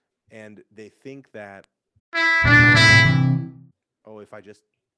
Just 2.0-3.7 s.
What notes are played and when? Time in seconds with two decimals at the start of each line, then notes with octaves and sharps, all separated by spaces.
2.14 E4
2.44 G2 A#2 D4
2.59 G2 A#2
2.74 A2 C3 E4
2.89 A2 C3
3.04 C3 E3